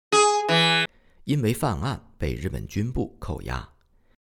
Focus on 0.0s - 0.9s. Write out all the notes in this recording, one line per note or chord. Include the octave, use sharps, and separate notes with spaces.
G#4
E3